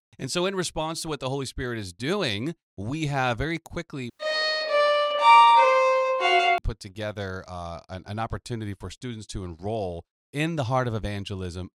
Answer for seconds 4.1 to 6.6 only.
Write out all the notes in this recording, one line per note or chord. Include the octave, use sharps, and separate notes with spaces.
D#5
D5
A#5 D6
C5
F#4 F5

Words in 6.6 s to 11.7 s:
put together uh, an, an opportunity for students to enroll in the heart of evangelism